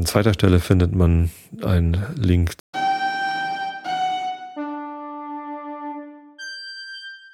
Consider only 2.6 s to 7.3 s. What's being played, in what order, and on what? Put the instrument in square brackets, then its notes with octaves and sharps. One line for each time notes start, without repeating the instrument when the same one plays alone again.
[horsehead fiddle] G5
F#5
[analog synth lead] D4
G6